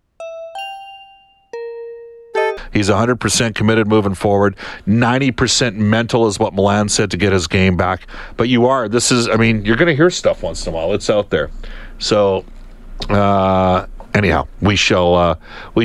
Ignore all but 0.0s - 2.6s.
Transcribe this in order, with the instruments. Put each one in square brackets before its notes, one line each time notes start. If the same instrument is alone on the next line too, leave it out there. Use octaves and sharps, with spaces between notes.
[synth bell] E5
G5 F7
A#4
[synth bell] G4 D#5 [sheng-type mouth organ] A4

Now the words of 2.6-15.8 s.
He's 100% committed moving forward. 90% mental is what Milan said to get his game back. But you are. This is, I mean, you're going to hear stuff once in a while. It's out there. So, uh, anyhow, we shall uh, we